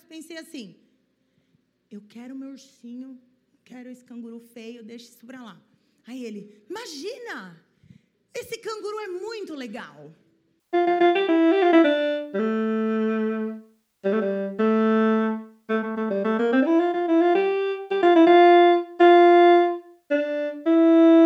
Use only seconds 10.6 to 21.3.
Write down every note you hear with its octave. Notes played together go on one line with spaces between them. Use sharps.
F4
F4
F4
G4
E4
G4
F4
E4
D4
G3
A3
G3
A3
G3
A3
A3
A3
A3
G3
A3
A#3
C4
D4
E4
F4
F4
E4
F4
G4
G4
F4
E4
F4
F4
D4
E4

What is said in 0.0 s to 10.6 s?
Pensei assim: eu quero meu ursinho, quero esse canguru feio, deixa isso para lá. Aí ele: imagina, esse canguru é muito legal.